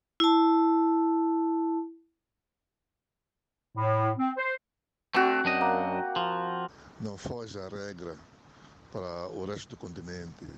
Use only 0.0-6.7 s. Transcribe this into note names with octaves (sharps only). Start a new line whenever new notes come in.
E4 A5
A2
C4
C5
A3 C4 D4 F#4
F#2 D4 D#5
A#3
F3